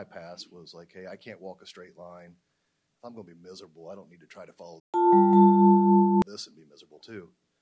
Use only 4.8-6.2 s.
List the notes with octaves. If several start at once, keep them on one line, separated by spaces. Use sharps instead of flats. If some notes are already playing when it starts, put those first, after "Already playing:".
F4 A5
G3
G3 A5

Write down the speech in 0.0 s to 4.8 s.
past was like, hey, I can't walk a straight line. If I'm going to be miserable, I don't need to try to follow